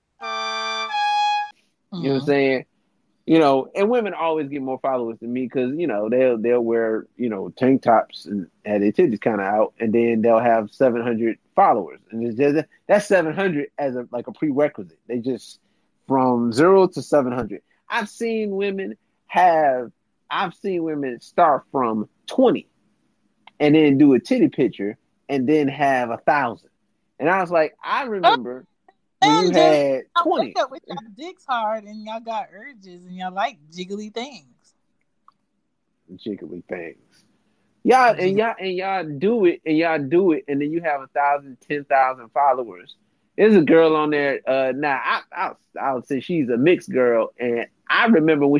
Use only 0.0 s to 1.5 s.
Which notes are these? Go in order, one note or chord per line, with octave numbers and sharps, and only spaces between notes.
A3 G5 D6
G#5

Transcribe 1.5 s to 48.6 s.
You know what I'm mm-hmm. saying? You know, and women always get more followers than me because you know they'll they'll wear you know tank tops and have their titties kind of out, and then they'll have 700 followers, and just, that's 700 as a like a prerequisite. They just from zero to 700. I've seen women have I've seen women start from 20 and then do a titty picture and then have a thousand. And I was like, I remember when you had twenty. With y'all dicks hard and y'all got urges and y'all like jiggly things. Jiggly things. Y'all and y'all and y'all do it and y'all do it and then you have a thousand, ten thousand followers. There's a girl on there. Uh, now I, I I would say she's a mixed girl, and I remember when